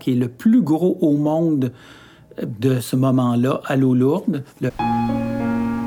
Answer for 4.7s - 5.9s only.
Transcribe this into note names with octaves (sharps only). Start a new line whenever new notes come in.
A#2 G#5
C#4
A#3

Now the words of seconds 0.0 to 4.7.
qui est le plus gros au monde de ce moment-là à l'eau lourde,